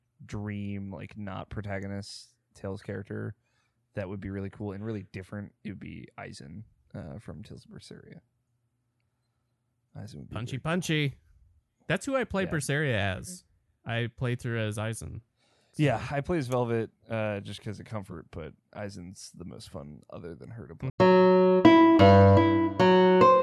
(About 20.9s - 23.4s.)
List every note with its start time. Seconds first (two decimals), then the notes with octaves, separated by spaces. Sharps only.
21.00 F#3
21.65 E4
21.99 G2
22.37 E4
22.79 F#3
23.21 C5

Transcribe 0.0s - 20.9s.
dream like not protagonist Tales character, that would be really cool and really different. It would be Eizen uh, from Tales of Berseria. Eizen would be Punchy, very- punchy. That's who I play Yeah. Berseria as. I play through as Eizen. Yeah, I play as Velvet uh, just because of comfort, but Eizen's the most fun other than her to play.